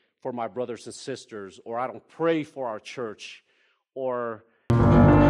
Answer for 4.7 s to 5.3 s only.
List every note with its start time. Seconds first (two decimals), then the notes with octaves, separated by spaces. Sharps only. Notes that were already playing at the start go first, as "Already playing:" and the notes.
Already playing: A#2
4.79 G1
4.93 G1
5.08 D4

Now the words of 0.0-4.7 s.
for my brothers and sisters, or I don't pray for our church, or